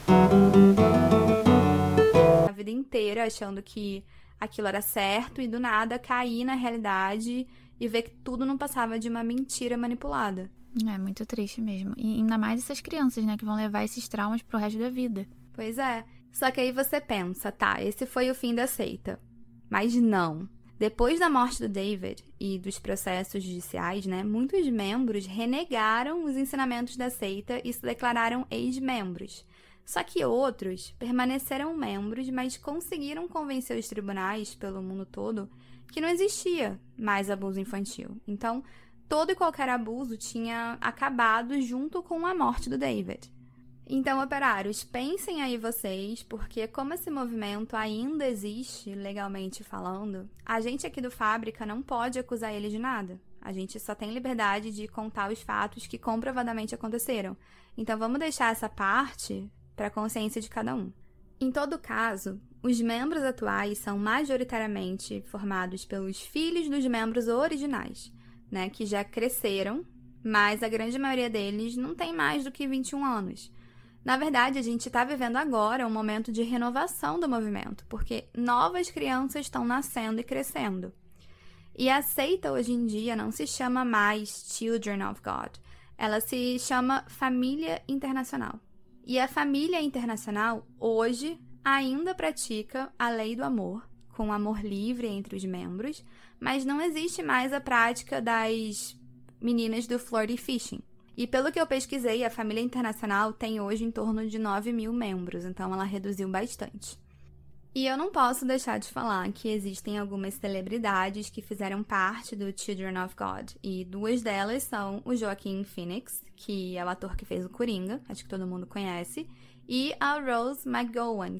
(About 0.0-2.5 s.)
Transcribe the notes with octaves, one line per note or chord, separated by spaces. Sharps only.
E2 D3 F#3
G3
G3
F#2 E3 A3
B3
A3
A3
F#2 D3 B3
D4
A4
D2 C#3 E3 B4